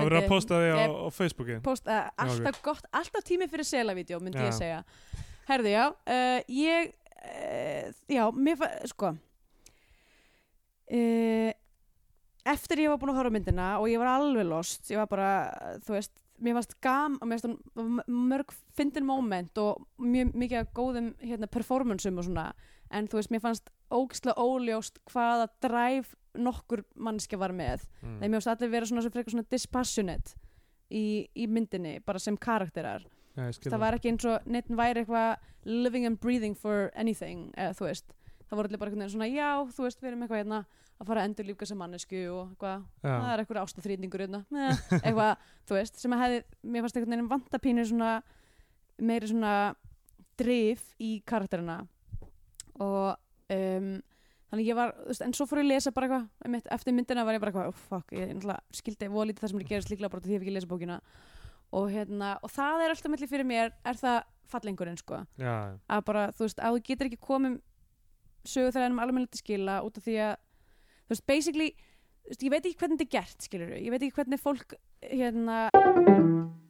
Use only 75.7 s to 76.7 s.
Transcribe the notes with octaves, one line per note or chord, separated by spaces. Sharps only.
G4
F#4
F4
G3
E3